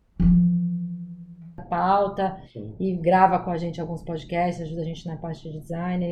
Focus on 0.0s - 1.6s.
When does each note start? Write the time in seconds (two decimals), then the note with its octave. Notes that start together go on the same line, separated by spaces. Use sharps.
0.20 E3 F3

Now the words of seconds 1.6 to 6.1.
pauta Sim. e grava com a gente alguns podcasts, ajuda a gente na parte de designer.